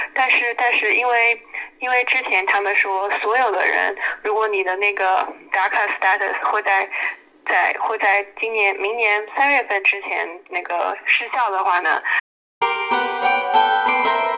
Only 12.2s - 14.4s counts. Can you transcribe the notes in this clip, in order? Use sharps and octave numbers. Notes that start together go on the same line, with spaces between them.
G4 A#4 C6
G4 B4 F#5 B5
C#5 F#5 G5 D6
A4 B4 G5
B4 B5 C6 D6
A#4 C5 E5 C6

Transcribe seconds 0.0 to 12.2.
但是，但是，因为，因为之前他们说，所有的人，如果你的那个 DACA status 会在，在会在今年、明年三月份之前那个失效的话呢，